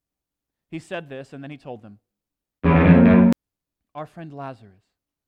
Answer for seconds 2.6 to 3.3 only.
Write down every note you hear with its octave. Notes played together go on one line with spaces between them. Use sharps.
E2 C#4
E2
F2
A#3
F#2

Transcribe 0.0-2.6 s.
He said this, and then he told them,